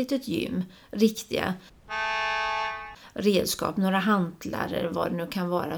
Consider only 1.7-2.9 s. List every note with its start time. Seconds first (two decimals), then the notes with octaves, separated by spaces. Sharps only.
1.91 A3 G#4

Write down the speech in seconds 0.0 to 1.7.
litet gym. Riktiga